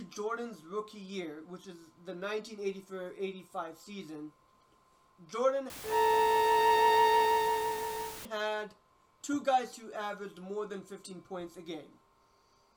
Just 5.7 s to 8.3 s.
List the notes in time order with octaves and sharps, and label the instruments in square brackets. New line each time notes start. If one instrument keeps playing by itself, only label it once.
[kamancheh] A4 A#5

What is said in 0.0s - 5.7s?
Jordan's rookie year, which is the 1984-85 season, Jordan